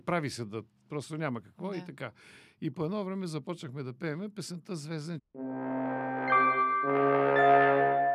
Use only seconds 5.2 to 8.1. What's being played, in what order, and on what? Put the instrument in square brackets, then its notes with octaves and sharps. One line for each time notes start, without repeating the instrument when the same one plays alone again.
[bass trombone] C3
[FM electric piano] D6 G6 C7
[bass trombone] C#3
[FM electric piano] F5 A6